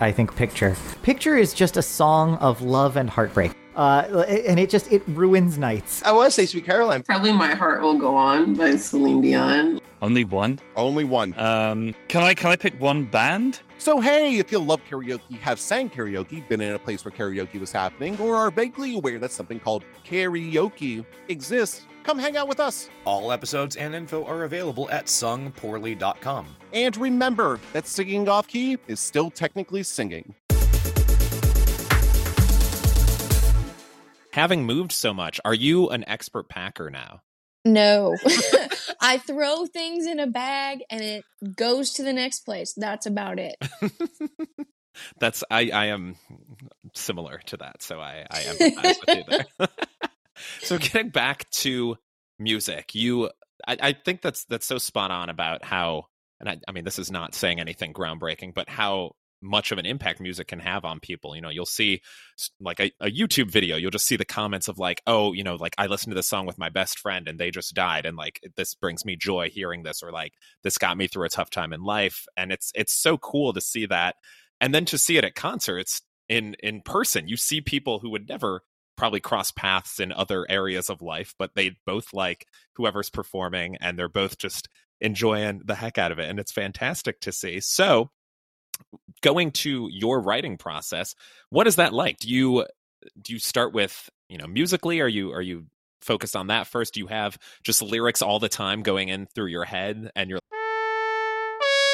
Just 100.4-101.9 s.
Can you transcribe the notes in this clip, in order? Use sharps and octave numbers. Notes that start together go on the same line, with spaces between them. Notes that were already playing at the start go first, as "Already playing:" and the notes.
A4
C#5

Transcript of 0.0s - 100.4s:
I think Picture. Picture is just a song of love and heartbreak. Uh, and it just it ruins nights. I want to say Sweet Caroline. Probably My Heart Will Go On by Celine Dion. Only one. Only one. Um, can I can I pick one band? So hey, if you love karaoke, have sang karaoke, been in a place where karaoke was happening, or are vaguely aware that something called karaoke exists, come hang out with us. All episodes and info are available at sungpoorly.com. And remember that singing off key is still technically singing. Having moved so much, are you an expert packer now? No. I throw things in a bag and it goes to the next place. That's about it. That's I I am similar to that, so I I empathize with you there. so getting back to music, you I, I think that's that's so spot on about how and I, I mean this is not saying anything groundbreaking, but how much of an impact music can have on people. You know, you'll see like a, a, YouTube video, you'll just see the comments of like, oh, you know, like I listened to this song with my best friend and they just died. And like, this brings me joy hearing this, or like, this got me through a tough time in life. And it's, it's so cool to see that. And then to see it at concerts in, in person, you see people who would never probably cross paths in other areas of life, but they both like whoever's performing and they're both just enjoying the heck out of it. And it's fantastic to see. So, going to your writing process, what is that like? Do you do you start with you know musically? Are you are you focused on that first? Do you have just lyrics all the time going in through your head, and you're